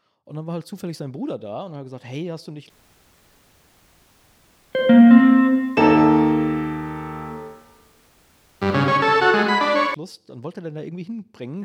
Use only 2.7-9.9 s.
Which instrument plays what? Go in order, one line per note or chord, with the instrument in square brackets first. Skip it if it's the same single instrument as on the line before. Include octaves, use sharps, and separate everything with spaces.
[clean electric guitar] C5
A#3
C4
[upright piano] D#2 A#3 A4 E7
[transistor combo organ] G2
C#3
C#4
A4
F#4
G#3
B5
D4
C#5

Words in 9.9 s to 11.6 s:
Lust? Dann wollte er den da irgendwie hinbringen.